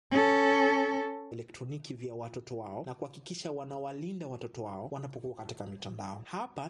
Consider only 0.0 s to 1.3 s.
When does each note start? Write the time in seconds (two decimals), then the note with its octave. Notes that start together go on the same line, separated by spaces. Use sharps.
0.11 C#4 A4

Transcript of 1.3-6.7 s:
elektroniki vya watoto wao na kuhakikisha wanawalinda watoto wao wanapokuwa katika mitandao. Hapa